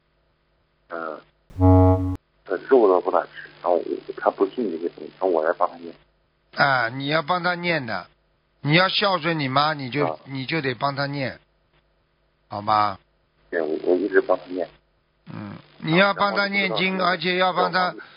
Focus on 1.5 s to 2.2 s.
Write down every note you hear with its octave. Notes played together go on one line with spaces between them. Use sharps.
F#2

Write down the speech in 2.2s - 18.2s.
她肉都不咋吃，然后我她不信这些东西，然后我来帮她念。啊，你要帮她念的，你要孝顺你妈，你就啊你就得帮她念，好吗？对，我我一直帮她念。嗯，你要帮她念经，而且要帮她